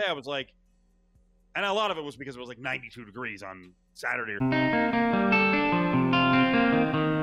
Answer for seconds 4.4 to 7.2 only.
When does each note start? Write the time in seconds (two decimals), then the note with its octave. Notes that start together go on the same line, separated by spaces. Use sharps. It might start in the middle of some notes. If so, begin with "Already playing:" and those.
Already playing: C3
4.52 D#4
4.73 A#3
4.93 A#3
5.13 G3
5.32 A4
5.53 D4
5.72 F3
5.93 C3
6.13 F4
6.33 C4
6.54 A#3
6.72 D#3
6.94 D#3